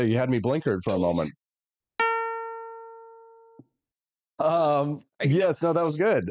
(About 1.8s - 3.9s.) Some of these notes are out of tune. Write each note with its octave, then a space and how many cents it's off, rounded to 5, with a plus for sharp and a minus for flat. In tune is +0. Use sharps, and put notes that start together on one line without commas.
A#4 -40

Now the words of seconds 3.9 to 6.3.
Um, yes, no, that was good.